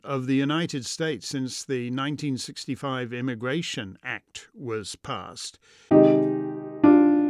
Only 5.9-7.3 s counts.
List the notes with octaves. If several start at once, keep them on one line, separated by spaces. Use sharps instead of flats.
C3 D#3 G#3 D#4 G4
D4 F4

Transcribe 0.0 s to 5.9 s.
of the United States since the 1965 Immigration Act was passed